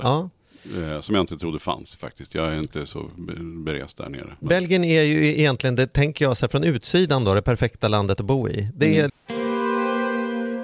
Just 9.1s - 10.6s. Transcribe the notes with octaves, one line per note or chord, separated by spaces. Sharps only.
A#3 G4 B4 C5